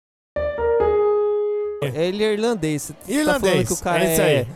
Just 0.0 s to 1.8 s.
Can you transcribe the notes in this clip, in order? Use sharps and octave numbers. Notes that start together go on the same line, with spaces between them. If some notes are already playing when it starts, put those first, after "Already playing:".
D5
A#4
G#4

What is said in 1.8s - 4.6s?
Ó, Ele é irlandês. Tá Irlandês. que o cara é isso aí.